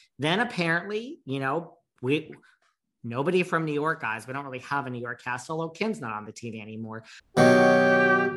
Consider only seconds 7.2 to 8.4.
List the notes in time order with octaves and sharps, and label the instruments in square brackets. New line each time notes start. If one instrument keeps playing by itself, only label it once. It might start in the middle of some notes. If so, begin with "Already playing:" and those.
[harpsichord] B2 D#3 F#3 [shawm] G4 [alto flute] C#5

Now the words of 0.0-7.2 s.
then apparently, you know, we nobody from New York, guys. We don't really have a New York cast, although Kim's not on the TV anymore.